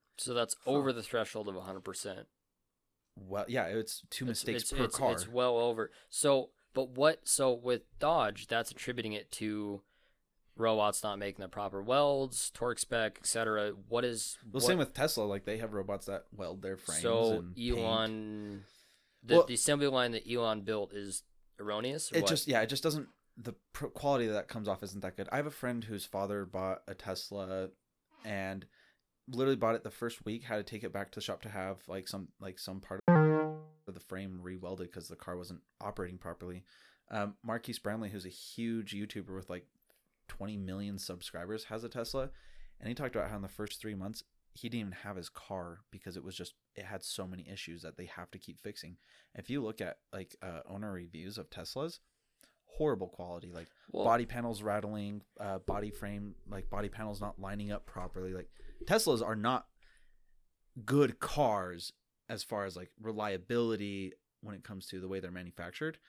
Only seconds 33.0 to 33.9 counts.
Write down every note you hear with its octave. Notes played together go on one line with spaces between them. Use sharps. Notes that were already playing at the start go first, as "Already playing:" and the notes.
F3
D#3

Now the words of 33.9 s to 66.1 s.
of the frame rewelded because the car wasn't operating properly. Um, Marques Brownlee, who's a huge YouTuber with like 20 million subscribers, has a Tesla, and he talked about how in the first three months he didn't even have his car because it was just it had so many issues that they have to keep fixing. If you look at like uh, owner reviews of Teslas, horrible quality, like Well, body panels rattling, uh, body frame like body panels not lining up properly. Like Teslas are not good cars as far as like reliability when it comes to the way they're manufactured.